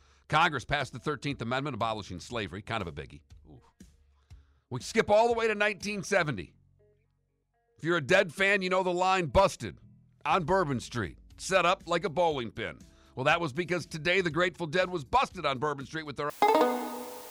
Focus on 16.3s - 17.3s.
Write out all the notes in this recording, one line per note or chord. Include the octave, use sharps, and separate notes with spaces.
G#4
A4
D#4
B3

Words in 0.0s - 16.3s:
Congress passed the 13th Amendment abolishing slavery, kind of a biggie. We skip all the way to 1970. If you're a dead fan, you know the line busted on Bourbon Street, set up like a bowling pin. Well, that was because today the Grateful Dead was busted on Bourbon Street with their